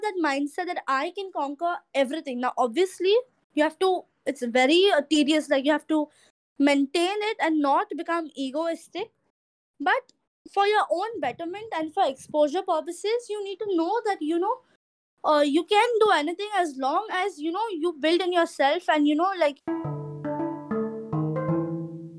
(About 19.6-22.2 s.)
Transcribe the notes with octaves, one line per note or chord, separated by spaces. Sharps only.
E4
D3
D4
E4
A3
D#3
C5
E3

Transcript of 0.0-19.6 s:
that mindset that i can conquer everything. Now obviously you have to it's very uh, tedious like you have to maintain it and not become egoistic. But for your own betterment and for exposure purposes you need to know that you know uh, you can do anything as long as you know you build in yourself and you know like